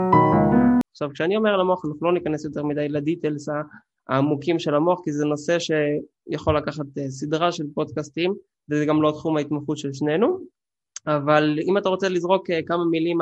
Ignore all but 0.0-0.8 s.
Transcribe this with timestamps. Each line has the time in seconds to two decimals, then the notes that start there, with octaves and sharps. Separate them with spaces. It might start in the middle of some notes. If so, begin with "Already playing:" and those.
Already playing: F#3
0.12 D#3 B5
0.32 C#2
0.52 B3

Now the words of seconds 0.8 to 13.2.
עכשיו כשאני אומר על המוח אנחנו לא ניכנס יותר מדי לדיטלס העמוקים של המוח כי זה נושא שיכול לקחת אה, סדרה של פודקאסטים וזה גם לא תחום ההתמחות של שנינו אבל אם אתה רוצה לזרוק אה, כמה מילים